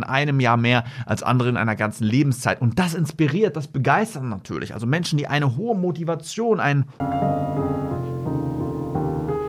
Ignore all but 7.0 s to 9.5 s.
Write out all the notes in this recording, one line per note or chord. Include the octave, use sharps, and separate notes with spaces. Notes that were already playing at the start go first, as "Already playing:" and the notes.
Already playing: G1 F2 C#3 F5
F5
G1 D#5
F2 C#3 G#4
F1 F4
D#2 C#3 D#4
F1 F4
D#2 C#3 G4
G#4